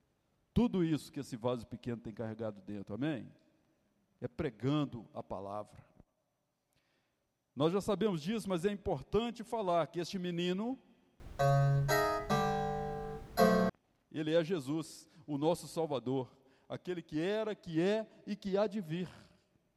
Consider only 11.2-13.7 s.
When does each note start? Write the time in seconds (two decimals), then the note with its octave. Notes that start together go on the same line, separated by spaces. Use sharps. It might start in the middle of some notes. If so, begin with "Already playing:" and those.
11.39 C#3
11.89 D#4 G#4 E5 F5 A#5
12.30 D3 G3
13.37 B1 F3 A3 F5